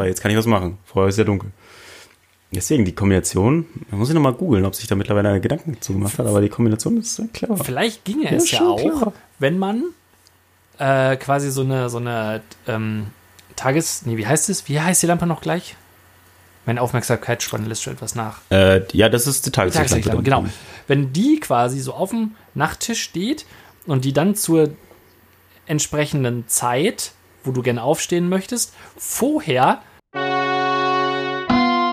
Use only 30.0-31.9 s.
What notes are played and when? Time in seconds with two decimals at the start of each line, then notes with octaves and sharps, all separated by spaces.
30.15 C#3 F#4
31.49 B3 F4 C6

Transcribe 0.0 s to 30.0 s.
weil jetzt kann ich was machen. Vorher ist ja dunkel. Deswegen die Kombination, da muss ich nochmal googeln, ob sich da mittlerweile eine Gedanken zu gemacht hat, aber die Kombination ist sehr clever. Vielleicht ginge Ja, es ja auch, klar. wenn man äh, quasi so eine, so eine ähm, Tages... Nee, wie heißt es? Wie heißt die Lampe noch gleich? Meine Aufmerksamkeitsspanne lässt schon etwas nach. Äh, ja, das ist die Tageslichtlampe, Tageslichtlampe. genau. Wenn die quasi so auf dem Nachttisch steht und die dann zur entsprechenden Zeit, wo du gerne aufstehen möchtest, vorher